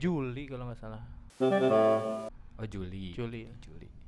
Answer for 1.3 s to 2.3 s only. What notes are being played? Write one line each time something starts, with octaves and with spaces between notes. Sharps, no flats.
C3
G3
C3
A2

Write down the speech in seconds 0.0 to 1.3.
Juli kalau nggak salah